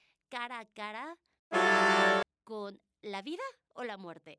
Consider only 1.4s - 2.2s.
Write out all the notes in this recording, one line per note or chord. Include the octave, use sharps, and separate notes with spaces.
F#3 G3 E4 F4 A4 D5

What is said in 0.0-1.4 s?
cara a cara